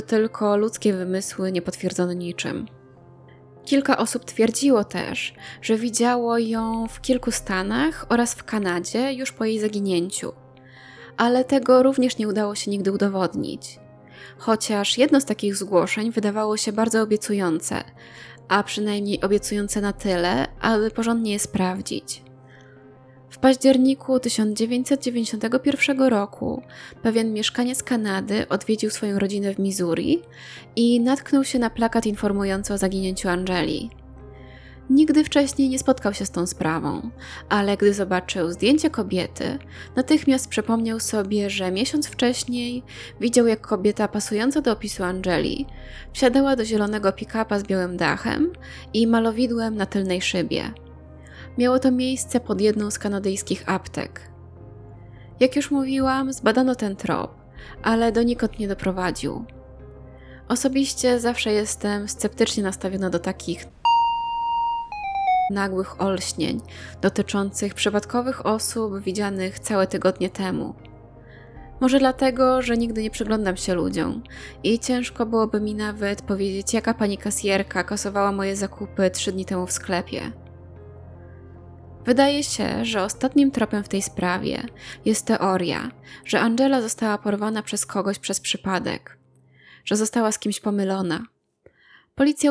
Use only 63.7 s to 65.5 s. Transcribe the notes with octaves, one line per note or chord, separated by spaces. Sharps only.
A#5
G#5
G5
G5
F#5